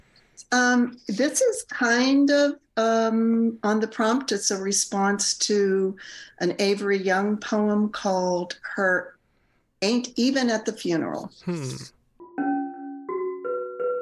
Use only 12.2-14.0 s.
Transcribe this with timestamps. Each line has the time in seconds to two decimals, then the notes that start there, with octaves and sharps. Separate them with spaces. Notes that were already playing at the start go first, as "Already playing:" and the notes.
Already playing: F4
12.38 C#4
12.74 C#4
13.09 F#4
13.45 B4
13.80 B4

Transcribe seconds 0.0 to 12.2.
Um, this is kind of um, on the prompt. It's a response to an Avery Young poem called Her Ain't Even at the Funeral. Hmm.